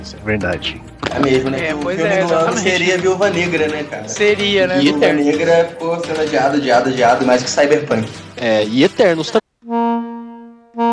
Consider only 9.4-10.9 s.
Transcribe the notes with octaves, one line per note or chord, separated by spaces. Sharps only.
A#3
A#3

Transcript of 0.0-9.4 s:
Isso é verdade. É mesmo, né? É, o pois filme é, do ano seria Viúva Negra, né, cara? Seria, né? Viúva Negra ficou sendo adiado, adiado, adiado, mais que Cyberpunk. É, e Eternos não.